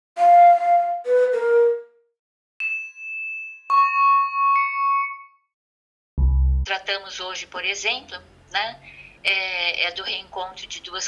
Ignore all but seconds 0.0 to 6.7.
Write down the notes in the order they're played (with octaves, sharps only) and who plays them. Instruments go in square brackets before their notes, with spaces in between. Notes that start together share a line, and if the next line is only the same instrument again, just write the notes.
[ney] F5
B4
A#4
[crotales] E7
C#6
C#7
[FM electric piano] C2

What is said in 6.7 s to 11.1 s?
tratamos hoje, por exemplo, né, é, é do reencontro de duas